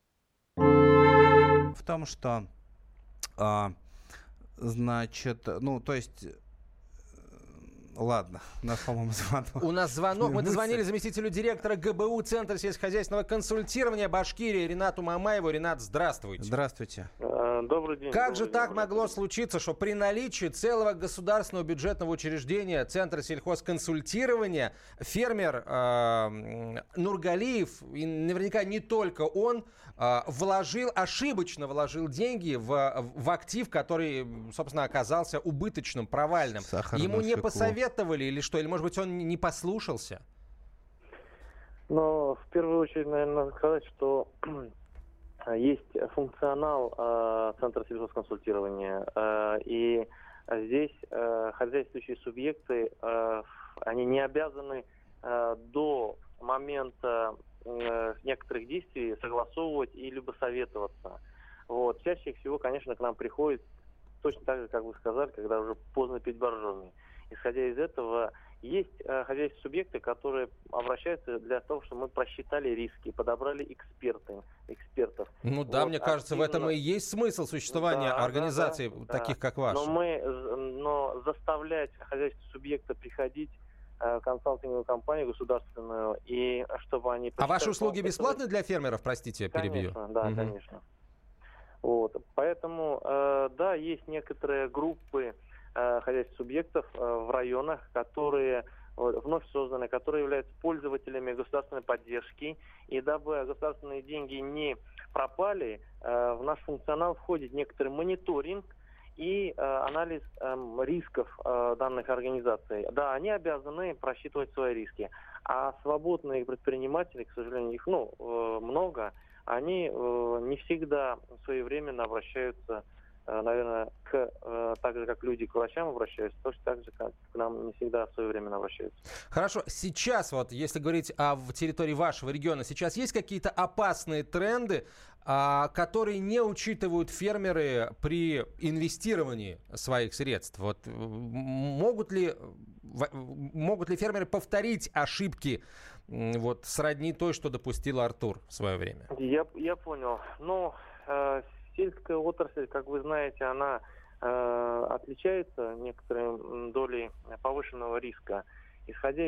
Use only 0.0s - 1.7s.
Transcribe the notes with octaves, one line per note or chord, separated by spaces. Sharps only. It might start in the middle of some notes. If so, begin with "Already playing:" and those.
F2 D3 A4 C5 C6